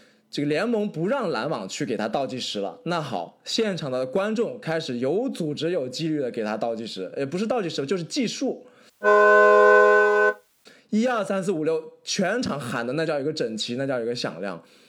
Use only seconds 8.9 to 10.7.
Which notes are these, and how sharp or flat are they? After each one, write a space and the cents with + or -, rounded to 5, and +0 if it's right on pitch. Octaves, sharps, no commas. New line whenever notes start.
G#3 +5 B4 +30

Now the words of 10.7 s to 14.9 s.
一二三四五六，全场喊的那叫一个整齐，那叫一个响亮。